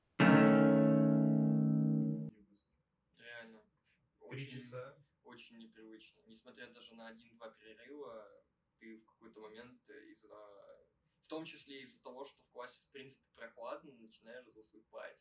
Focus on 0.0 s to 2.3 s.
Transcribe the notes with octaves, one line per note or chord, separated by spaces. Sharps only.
D#3 A3 C#4